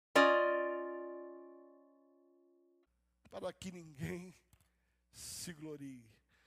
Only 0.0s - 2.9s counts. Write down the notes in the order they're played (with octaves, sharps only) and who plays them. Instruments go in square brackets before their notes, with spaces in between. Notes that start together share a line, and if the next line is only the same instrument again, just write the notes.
[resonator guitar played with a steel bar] C#4 F4 D5 D#5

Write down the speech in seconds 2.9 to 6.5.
para que ninguém se glorie.